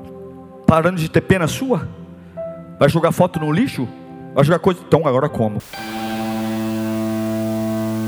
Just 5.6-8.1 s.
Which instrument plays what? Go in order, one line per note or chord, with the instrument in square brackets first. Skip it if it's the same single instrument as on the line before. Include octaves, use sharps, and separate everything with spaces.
[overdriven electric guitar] A2 G5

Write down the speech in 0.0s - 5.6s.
Parando de ter pena sua? Vai jogar foto no lixo? Vai jogar coisa. Então agora como?